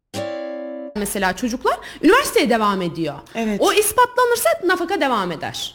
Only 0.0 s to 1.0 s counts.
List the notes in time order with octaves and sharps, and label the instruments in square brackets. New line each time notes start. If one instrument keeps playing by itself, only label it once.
[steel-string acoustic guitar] C4 E4 C#5 D5 F5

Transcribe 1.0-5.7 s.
mesela çocuklar üniversiteye devam ediyor. Evet. O ispatlanırsa nafaka devam eder.